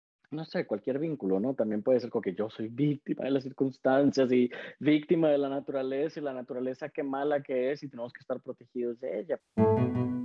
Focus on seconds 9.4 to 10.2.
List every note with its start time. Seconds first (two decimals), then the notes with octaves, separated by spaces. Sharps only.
9.58 A2 A3
9.77 B2
9.95 B2